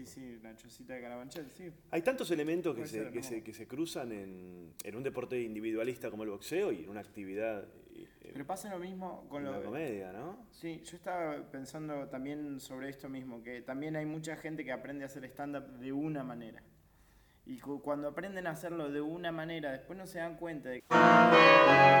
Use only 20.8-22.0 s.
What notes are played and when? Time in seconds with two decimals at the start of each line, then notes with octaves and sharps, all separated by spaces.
20.91 A#2 E3 F3 A3 A#3 D#4
21.30 D3 E3 G4 B4 C#5 D#5
21.66 F#2 C#3 E5 G#5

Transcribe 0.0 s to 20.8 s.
sí, sí, la chocita de Carabanchel, sí. Hay tantos elementos que, se, ser, que, ¿no? se, que se cruzan en, en un deporte individualista como el boxeo y en una actividad eh, Pero pasa lo mismo con lo la comedia, ¿no? Sí, yo estaba pensando también sobre esto mismo, que también hay mucha gente que aprende a hacer stand-up de una manera. Y cu- cuando aprenden a hacerlo de una manera, después no se dan cuenta de